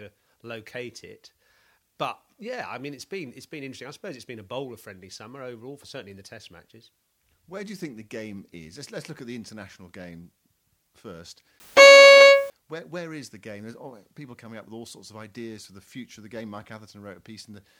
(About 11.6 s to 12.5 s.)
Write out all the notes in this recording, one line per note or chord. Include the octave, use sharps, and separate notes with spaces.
C#5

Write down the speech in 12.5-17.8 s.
Where where is the game? There's oh, people coming up with all sorts of ideas for the future of the game. Mike Atherton wrote a piece in the